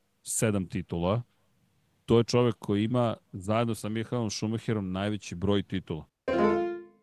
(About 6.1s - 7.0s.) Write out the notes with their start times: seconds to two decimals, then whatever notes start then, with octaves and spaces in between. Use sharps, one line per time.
6.28 C4
6.33 F4
6.38 G#3
6.44 A4
6.49 F4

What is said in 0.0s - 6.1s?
sedam titula, to je čovek koji ima zajedno sa Mihaelom Schumacherom najveći broj titula.